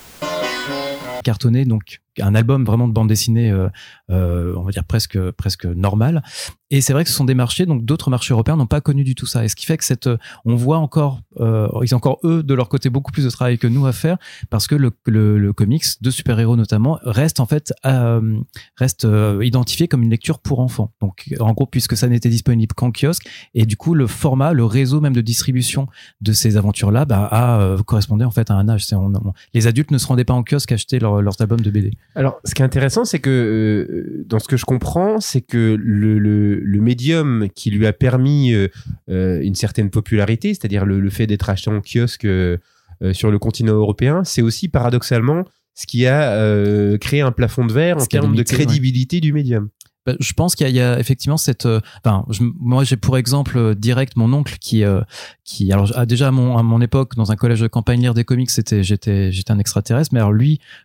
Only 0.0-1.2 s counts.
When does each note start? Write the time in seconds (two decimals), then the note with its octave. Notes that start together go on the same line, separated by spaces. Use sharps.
0.22 F2 D4 F4
0.41 B3 C4 F#4
0.66 C#3 C4
1.00 F#2 B2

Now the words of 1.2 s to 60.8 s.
cartonné, donc un album vraiment de bande dessinée, euh, euh, on va dire presque presque normal. Et c'est vrai que ce sont des marchés, donc d'autres marchés européens n'ont pas connu du tout ça. Et ce qui fait que cette, euh, on voit encore, euh, ils ont encore eux de leur côté beaucoup plus de travail que nous à faire, parce que le, le, le comics de super-héros notamment reste en fait euh, reste euh, identifié comme une lecture pour enfants. Donc en gros, puisque ça n'était disponible qu'en kiosque, et du coup le format, le réseau même de distribution de ces aventures-là, bah, a euh, correspondé en fait à un âge. Les adultes ne se rendaient pas en kiosque acheter leur- leurs albums de BD. Alors, ce qui est intéressant, c'est que euh, dans ce que je comprends, c'est que le, le, le médium qui lui a permis euh, euh, une certaine popularité, c'est-à-dire le, le fait d'être acheté en kiosque euh, sur le continent européen, c'est aussi paradoxalement ce qui a euh, créé un plafond de verre en termes de crédibilité du médium. Bah, je pense qu'il y, y a effectivement cette. euh, Enfin, je- moi, j'ai pour exemple euh, direct mon oncle qui, euh, qui, alors ah, déjà à mon, à mon époque dans un collège de campagne lire des comics, c'était, j'étais, j'étais un extraterrestre. Mais alors lui,